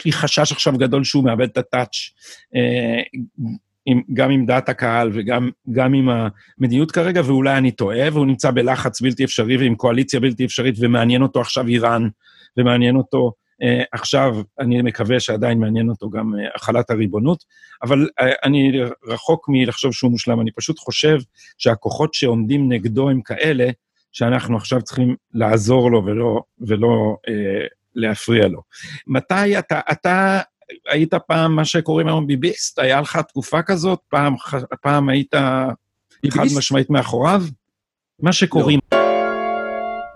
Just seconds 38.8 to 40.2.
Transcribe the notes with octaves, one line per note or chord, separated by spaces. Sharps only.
A3 F4 G4 C#5 D5 E5 F5 C#6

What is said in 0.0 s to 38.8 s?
לי חשש עכשיו גדול שהוא מאבד את הטאץ', עם, גם עם דעת הקהל וגם עם המדיניות כרגע, ואולי אני טועה, והוא נמצא בלחץ בלתי אפשרי ועם קואליציה בלתי אפשרית, ומעניין אותו עכשיו איראן, ומעניין אותו Uh, עכשיו, אני מקווה שעדיין מעניין אותו גם uh, החלת הריבונות, אבל uh, אני רחוק מלחשוב שהוא מושלם, אני פשוט חושב שהכוחות שעומדים נגדו הם כאלה, שאנחנו עכשיו צריכים לעזור לו ולא, ולא uh, להפריע לו. מתי אתה, אתה היית פעם מה שקוראים היום ביביסט? היה לך תקופה כזאת? פעם, פעם היית ביביסט? חד משמעית מאחוריו? מה שקוראים